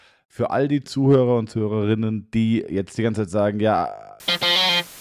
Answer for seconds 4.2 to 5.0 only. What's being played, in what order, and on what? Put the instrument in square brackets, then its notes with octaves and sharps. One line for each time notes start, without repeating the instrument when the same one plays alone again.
[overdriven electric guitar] F3
F3
F#3
F3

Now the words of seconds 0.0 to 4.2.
für all die Zuhörer und Zuhörerinnen, die jetzt die ganze Zeit sagen, ja,